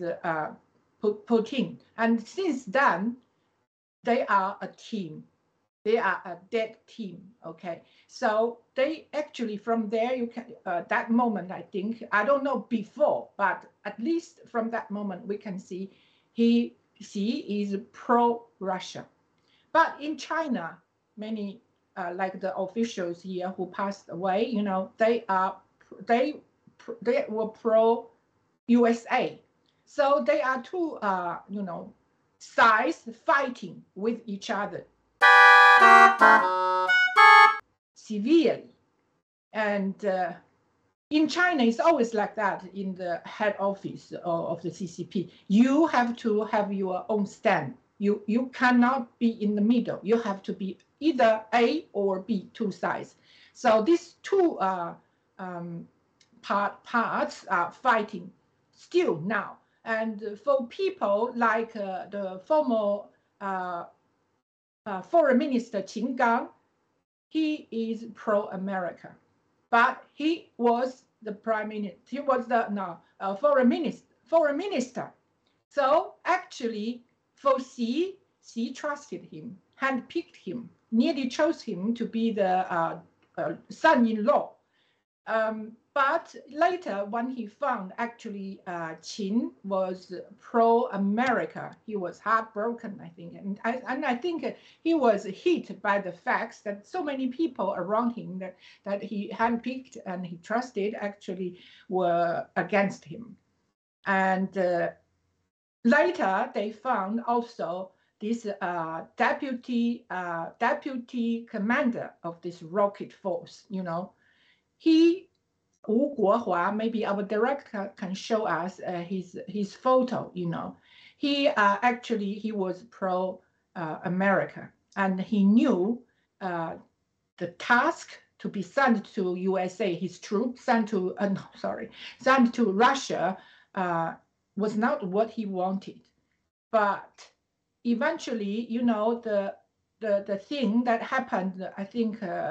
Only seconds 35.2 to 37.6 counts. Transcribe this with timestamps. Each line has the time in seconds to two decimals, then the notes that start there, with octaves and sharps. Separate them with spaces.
35.22 B4 D5 G5 G#5
35.81 A#3 F#4 G4 G5
36.21 A3 C#4 D#4 F4
36.40 F#3
36.88 F#5
37.17 G#4 A4 C#6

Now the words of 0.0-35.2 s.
uh, Putin. And since then, they are a team. They are a dead team. Okay, so they actually from there you can uh, that moment I think I don't know before, but at least from that moment we can see he Xi is pro Russia. But in China, many uh, like the officials here who passed away, you know, they are they they were pro USA. So they are two, uh, you know, sides fighting with each other